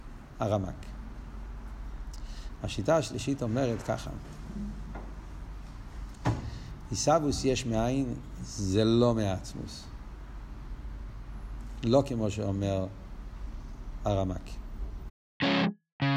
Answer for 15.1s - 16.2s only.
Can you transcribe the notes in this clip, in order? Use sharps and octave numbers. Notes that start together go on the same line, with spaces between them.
D3 F3 G#3 C#4
C#3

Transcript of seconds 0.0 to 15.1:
הרמק. השיטה השלישית אומרת ככה, עיסאוווס יש מאין, זה לא מעצמוס. לא כמו שאומר הרמק.